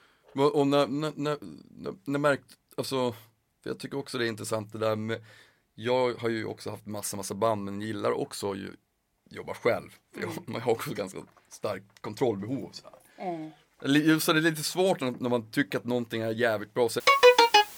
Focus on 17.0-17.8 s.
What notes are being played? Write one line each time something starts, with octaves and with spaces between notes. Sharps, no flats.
C#5
B4
A#4
G#4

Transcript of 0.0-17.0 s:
och när, när, när, när, märkt, alltså, jag tycker också det är intressant det där med, jag har ju också haft massa, massa band men gillar också ju jobba själv. För jag, man har också ganska starkt kontrollbehov. Så Eller, Så det är lite svårt när, man tycker att någonting är jävligt bra, så